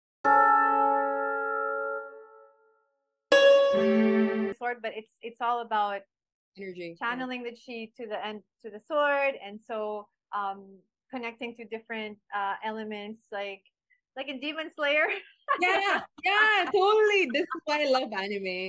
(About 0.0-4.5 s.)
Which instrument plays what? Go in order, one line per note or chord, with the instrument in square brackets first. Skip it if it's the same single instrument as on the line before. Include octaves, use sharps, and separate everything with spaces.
[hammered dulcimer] C#4 A4
[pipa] C#5
[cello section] A3 G4 A4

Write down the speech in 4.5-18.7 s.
sword, but it's it's all about energy channeling yeah. the chi to the end to the sword and so um connecting to different uh elements like like in Demon Slayer. yeah, yeah, totally. This is why I love anime. Yeah,